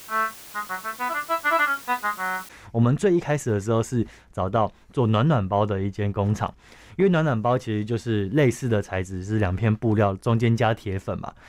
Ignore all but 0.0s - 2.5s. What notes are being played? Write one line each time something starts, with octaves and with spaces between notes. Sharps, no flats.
A3
G#3
F#3
A3
B3
E4
D4
E4
D4
E4
D4
C#4
B3
G#3
F#3